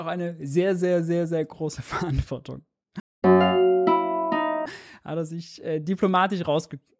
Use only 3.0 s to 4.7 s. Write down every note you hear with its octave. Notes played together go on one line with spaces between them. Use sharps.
F#2
F5
E4
D#4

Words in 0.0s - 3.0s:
auch eine sehr, sehr, sehr, sehr große Verantwortung